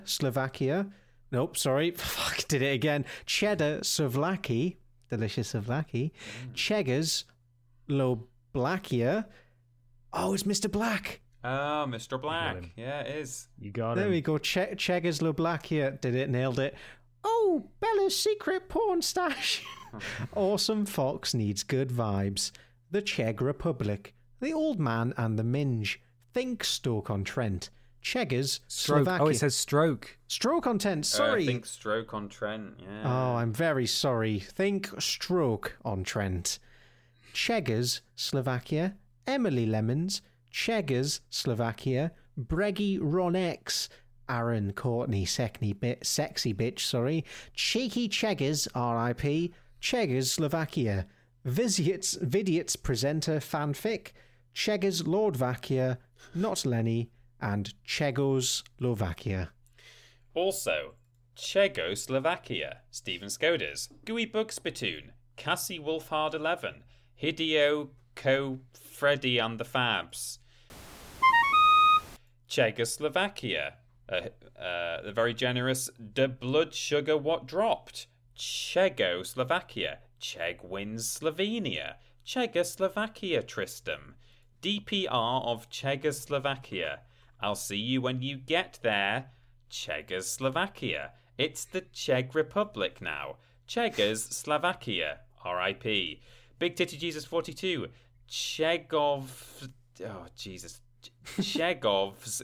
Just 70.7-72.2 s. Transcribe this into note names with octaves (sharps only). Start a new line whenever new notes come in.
C6
A#5
C#6
D#6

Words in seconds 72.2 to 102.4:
Czechoslovakia, uh, uh, the very generous The Blood Sugar What Dropped, Czechoslovakia, Czech wins Slovenia, Czechoslovakia Tristam, DPR of Czechoslovakia. I'll see you when you get there. Czechoslovakia. It's the Czech Republic now. Czechoslovakia. R.I.P. Big Titty Jesus 42. Chegov. Oh, Jesus. Chegov's